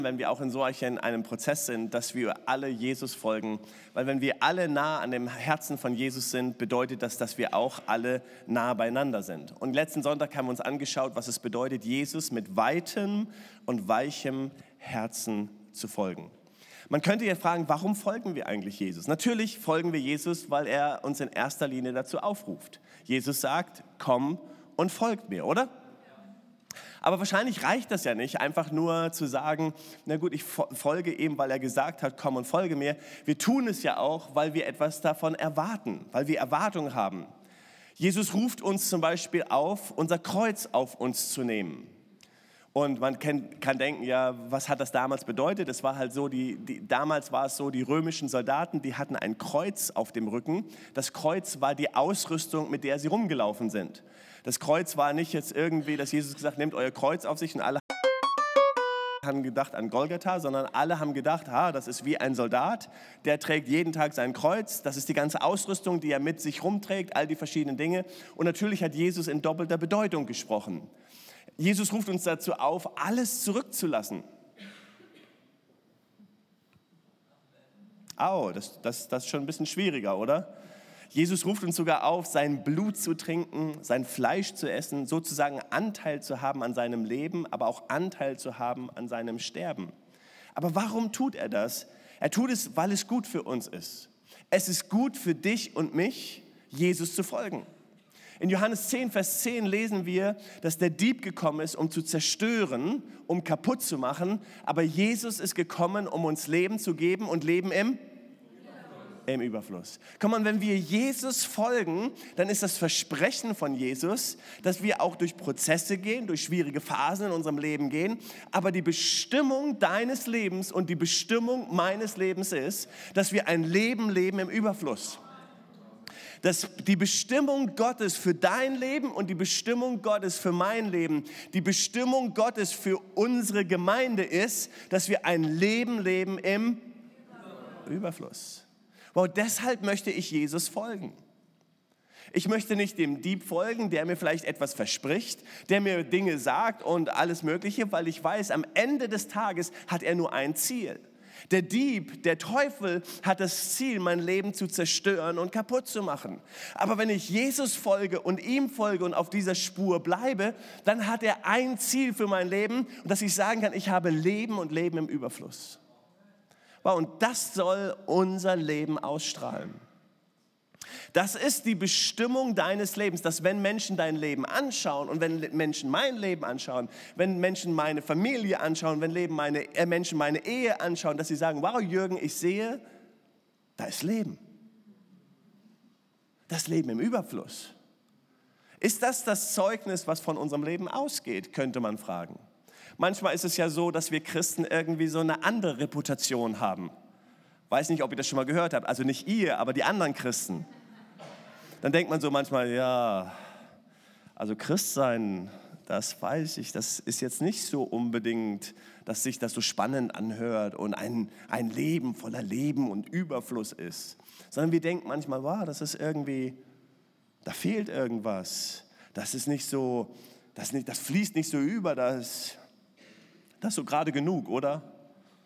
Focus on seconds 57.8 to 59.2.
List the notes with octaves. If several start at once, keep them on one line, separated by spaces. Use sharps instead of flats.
F#5
C5
C#6
D5
C#5
B4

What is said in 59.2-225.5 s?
haben gedacht an Golgatha, sondern alle haben gedacht, ha, das ist wie ein Soldat, der trägt jeden Tag sein Kreuz. Das ist die ganze Ausrüstung, die er mit sich rumträgt, all die verschiedenen Dinge. Und natürlich hat Jesus in doppelter Bedeutung gesprochen. Jesus ruft uns dazu auf, alles zurückzulassen. Au, das, das, das ist schon ein bisschen schwieriger, oder? Jesus ruft uns sogar auf, sein Blut zu trinken, sein Fleisch zu essen, sozusagen Anteil zu haben an seinem Leben, aber auch Anteil zu haben an seinem Sterben. Aber warum tut er das? Er tut es, weil es gut für uns ist. Es ist gut für dich und mich, Jesus zu folgen. In Johannes 10, Vers 10 lesen wir, dass der Dieb gekommen ist, um zu zerstören, um kaputt zu machen. Aber Jesus ist gekommen, um uns Leben zu geben und Leben im im Überfluss. Komm mal, wenn wir Jesus folgen, dann ist das Versprechen von Jesus, dass wir auch durch Prozesse gehen, durch schwierige Phasen in unserem Leben gehen. Aber die Bestimmung deines Lebens und die Bestimmung meines Lebens ist, dass wir ein Leben leben im Überfluss dass die Bestimmung Gottes für dein Leben und die Bestimmung Gottes für mein Leben, die Bestimmung Gottes für unsere Gemeinde ist, dass wir ein Leben leben im Überfluss. Wow, deshalb möchte ich Jesus folgen. Ich möchte nicht dem Dieb folgen, der mir vielleicht etwas verspricht, der mir Dinge sagt und alles Mögliche, weil ich weiß, am Ende des Tages hat er nur ein Ziel. Der Dieb, der Teufel hat das Ziel, mein Leben zu zerstören und kaputt zu machen. Aber wenn ich Jesus folge und ihm folge und auf dieser Spur bleibe, dann hat er ein Ziel für mein Leben und dass ich sagen kann, ich habe Leben und Leben im Überfluss. Wow, und das soll unser Leben ausstrahlen. Das ist die Bestimmung deines Lebens, dass wenn Menschen dein Leben anschauen und wenn Menschen mein Leben anschauen, wenn Menschen meine Familie anschauen, wenn Leben meine, äh, Menschen meine Ehe anschauen, dass sie sagen, wow Jürgen, ich sehe, da ist Leben. Das Leben im Überfluss. Ist das das Zeugnis, was von unserem Leben ausgeht, könnte man fragen. Manchmal ist es ja so, dass wir Christen irgendwie so eine andere Reputation haben. Weiß nicht, ob ihr das schon mal gehört habt. Also nicht ihr, aber die anderen Christen dann denkt man so manchmal, ja, also Christ sein, das weiß ich, das ist jetzt nicht so unbedingt, dass sich das so spannend anhört und ein, ein Leben voller Leben und Überfluss ist, sondern wir denken manchmal, wow, das ist irgendwie, da fehlt irgendwas, das ist nicht so, das, nicht, das fließt nicht so über, das, das ist so gerade genug, oder?